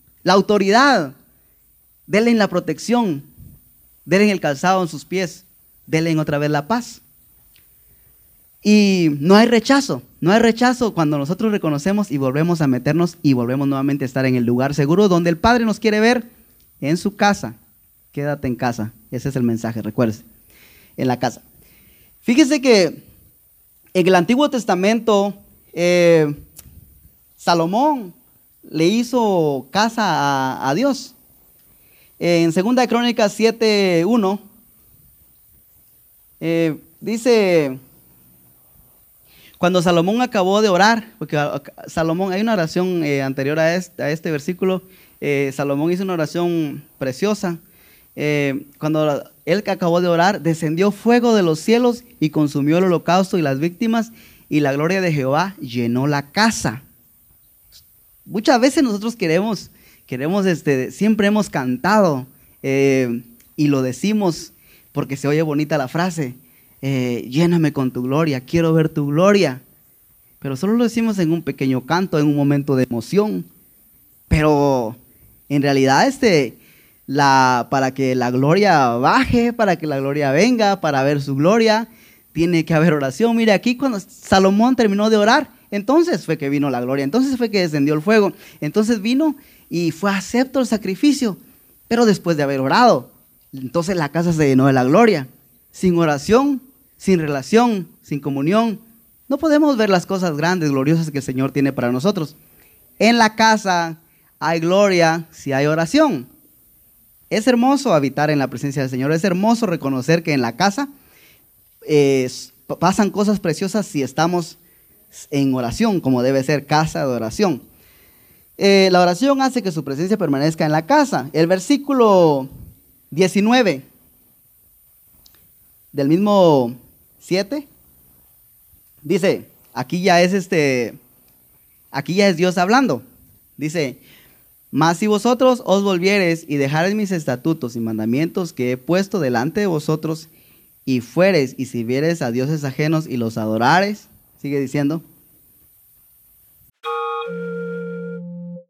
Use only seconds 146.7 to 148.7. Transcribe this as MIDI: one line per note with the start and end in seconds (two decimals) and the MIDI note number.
146.84 148.16 70
146.84 147.21 80
146.84 147.21 85
146.84 147.21 87
147.27 148.55 53